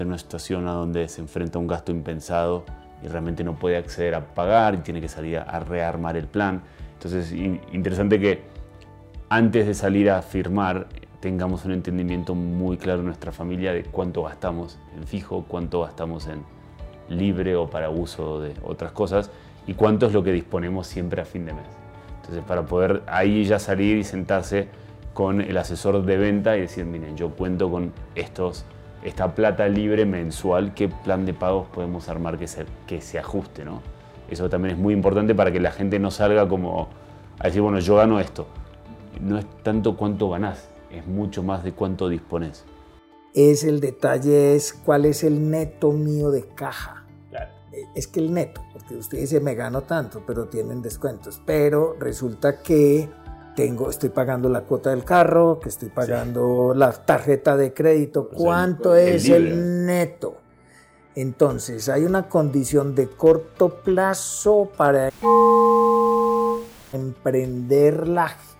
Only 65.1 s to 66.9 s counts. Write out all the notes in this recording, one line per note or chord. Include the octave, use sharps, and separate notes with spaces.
A3 A#4 G#5 C6